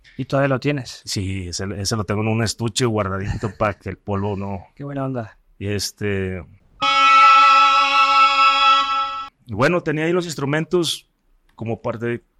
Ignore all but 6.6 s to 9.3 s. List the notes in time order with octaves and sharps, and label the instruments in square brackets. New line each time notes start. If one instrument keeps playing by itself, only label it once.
[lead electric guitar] C#4 [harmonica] E6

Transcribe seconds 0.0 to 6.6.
Y todavía lo tienes. Sí, ese, ese lo tengo en un estuche guardadito para que el polvo no, Qué buena onda. y este,